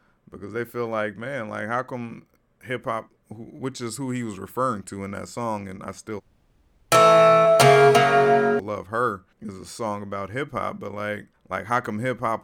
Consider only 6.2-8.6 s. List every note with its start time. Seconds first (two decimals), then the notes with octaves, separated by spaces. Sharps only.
6.92 E3 A3
7.60 C#3 A#3
7.95 C#3 F#3 A#3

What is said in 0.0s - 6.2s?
because they feel like, man, like how come hip hop, which is who he was referring to in that song, and I still